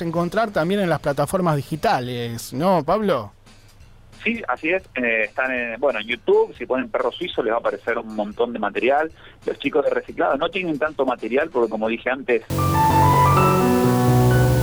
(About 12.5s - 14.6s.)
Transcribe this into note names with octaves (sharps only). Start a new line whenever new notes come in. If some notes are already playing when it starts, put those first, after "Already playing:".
Already playing: F#1
D6
E2
A5
F#1 A5
B5
F#1 B5
D6
F#3 E6
B3
B2
B1
D2 F#6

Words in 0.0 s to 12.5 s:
encontrar también en las plataformas digitales, ¿no, Pablo? Sí, así es. Eh, están en, bueno, en YouTube, si ponen Perro Suizo les va a aparecer un montón de material. Los chicos de Reciclado no tienen tanto material porque, como dije antes,